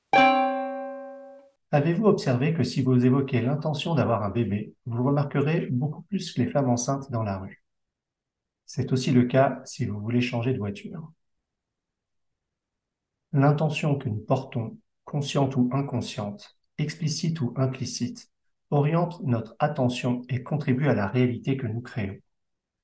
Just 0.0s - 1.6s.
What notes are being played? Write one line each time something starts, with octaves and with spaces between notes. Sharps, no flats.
C4 C#5 G5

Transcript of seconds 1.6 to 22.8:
avez-vous observé que si vous évoquez l'intention d'avoir un bébé, vous remarquerez beaucoup plus les femmes enceintes dans la rue? C'est aussi le cas si vous voulez changer de voiture. L'intention que nous portons, consciente ou inconsciente, explicite ou implicite, oriente notre attention et contribue à la réalité que nous créons.